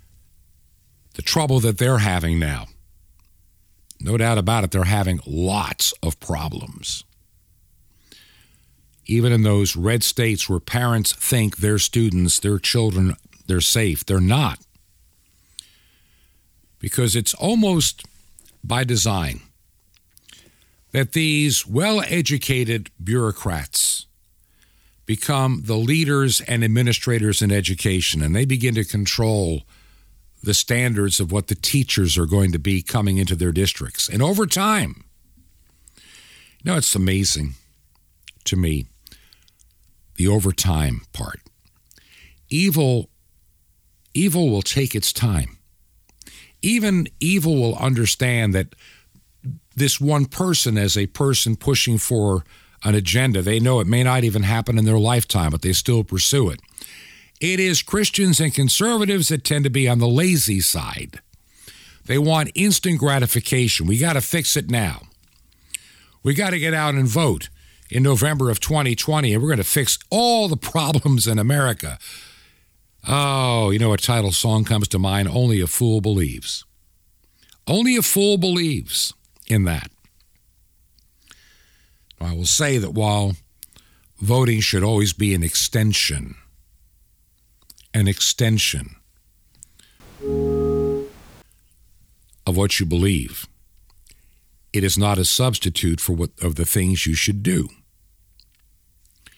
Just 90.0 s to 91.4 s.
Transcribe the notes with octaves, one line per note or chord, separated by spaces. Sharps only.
D#2 D#3 A#3 C#4 G#4